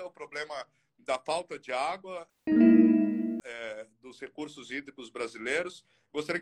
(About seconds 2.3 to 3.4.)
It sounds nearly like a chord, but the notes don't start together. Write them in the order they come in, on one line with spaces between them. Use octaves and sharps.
D#4 G#3 A#3 E4